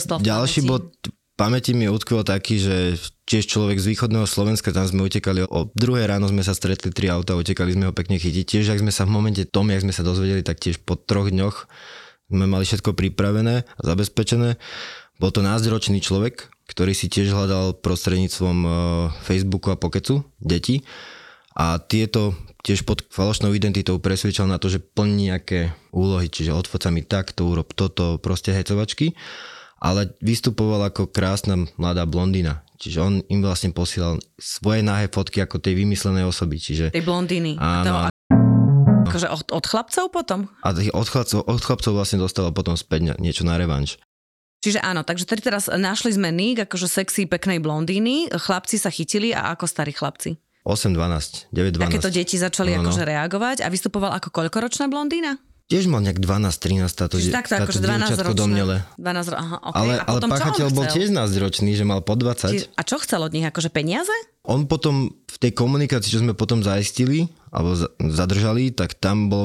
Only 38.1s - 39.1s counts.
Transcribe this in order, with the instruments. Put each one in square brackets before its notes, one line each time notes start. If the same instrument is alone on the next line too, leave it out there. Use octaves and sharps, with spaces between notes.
[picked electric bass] A#2 F#3 A3 C4
C#3
B2 F#3 G#3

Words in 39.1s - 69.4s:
akože od, od chlapcov potom? a od chlapcov, od chlapcov vlastne dostala potom späť niečo na revanš. Čiže áno, takže teraz našli sme Nick, akože sexy, peknej blondíny, chlapci sa chytili a ako starí chlapci. 8, 12, 9, 12. Takéto deti začali No, no. akože reagovať a vystupoval ako koľkoročná blondína? Tiež mal nejak 12, 13 táto, Čiže takto táto akože 12 dievčatko ročné. domnele. 12 ro- aha, okay. Ale, a potom, páchateľ bol tiež 12 ročný, že mal po 20. Či- A čo chcel od nich? Akože peniaze? On potom v tej komunikácii, čo sme potom zaistili, alebo za- zadržali, tak tam bolo